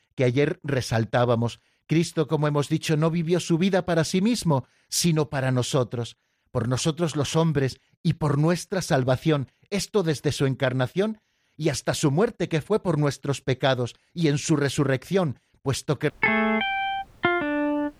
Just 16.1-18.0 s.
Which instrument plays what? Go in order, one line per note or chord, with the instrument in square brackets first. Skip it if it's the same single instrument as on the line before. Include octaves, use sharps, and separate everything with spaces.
[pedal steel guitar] A3 G#4 A4
G5
F4
D4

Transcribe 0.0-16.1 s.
que ayer resaltábamos. Cristo, como hemos dicho, no vivió su vida para sí mismo, sino para nosotros, por nosotros los hombres y por nuestra salvación, esto desde su encarnación y hasta su muerte que fue por nuestros pecados, y en su resurrección, puesto que